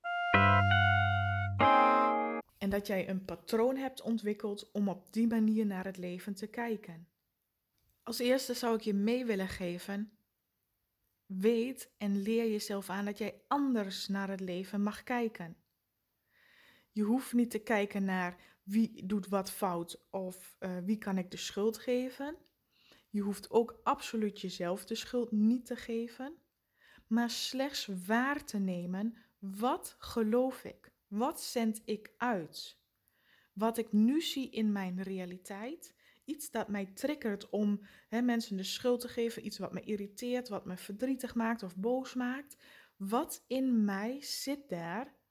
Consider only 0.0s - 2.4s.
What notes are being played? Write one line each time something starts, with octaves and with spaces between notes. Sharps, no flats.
F5
G2 B4 C5 E5
F#5
A#3 C4 C#4 D#4 G#4 G5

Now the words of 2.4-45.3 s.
En dat jij een patroon hebt ontwikkeld om op die manier naar het leven te kijken. Als eerste zou ik je mee willen geven: weet en leer jezelf aan dat jij anders naar het leven mag kijken. Je hoeft niet te kijken naar wie doet wat fout of uh, wie kan ik de schuld geven. Je hoeft ook absoluut jezelf de schuld niet te geven, maar slechts waar te nemen wat geloof ik, wat zend ik uit. Wat ik nu zie in mijn realiteit, iets dat mij triggert om mensen de schuld te geven, iets wat me irriteert, wat me verdrietig maakt of boos maakt. Wat in mij zit daar,